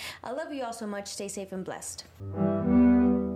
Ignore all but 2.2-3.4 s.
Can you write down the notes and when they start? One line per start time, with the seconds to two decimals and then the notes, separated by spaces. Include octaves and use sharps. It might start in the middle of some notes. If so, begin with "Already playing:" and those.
Already playing: G2
2.33 E3 G3
2.64 E2 G3 B3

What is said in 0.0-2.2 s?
I love you all so much. Stay safe and blessed.